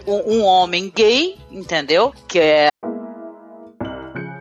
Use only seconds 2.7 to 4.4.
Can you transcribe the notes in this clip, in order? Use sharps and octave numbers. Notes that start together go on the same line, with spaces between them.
G#3 A#3 B3 E4 E5
C2 C3 D#5 F#7
C#3 F3 F#6 G6 C#7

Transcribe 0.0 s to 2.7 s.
um, um homem gay, entendeu? Que é,